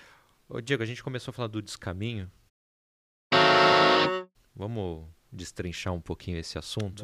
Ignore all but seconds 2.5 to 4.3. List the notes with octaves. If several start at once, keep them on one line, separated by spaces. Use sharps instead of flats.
D#3 F#3 C4 A4 E5 F5